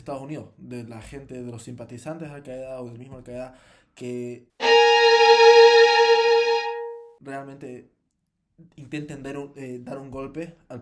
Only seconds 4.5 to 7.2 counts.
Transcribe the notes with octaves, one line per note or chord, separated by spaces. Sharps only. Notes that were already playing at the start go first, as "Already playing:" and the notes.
A#4 G#5 A#5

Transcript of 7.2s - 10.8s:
realmente intenten dar un, eh, dar un golpe al